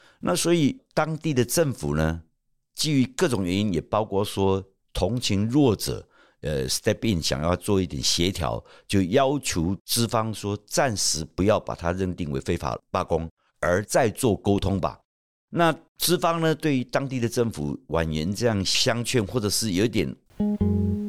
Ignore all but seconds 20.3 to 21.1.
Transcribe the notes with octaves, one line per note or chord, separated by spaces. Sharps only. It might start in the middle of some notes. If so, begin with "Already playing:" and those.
G#3
F#2 G#3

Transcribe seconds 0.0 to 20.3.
那所以当地的政府呢，基于各种原因，也包括说同情弱者，呃，step in 想要做一点协调，就要求资方说暂时不要把它认定为非法罢工，而再做沟通吧。那资方呢，对于当地的政府婉言这样相劝，或者是有点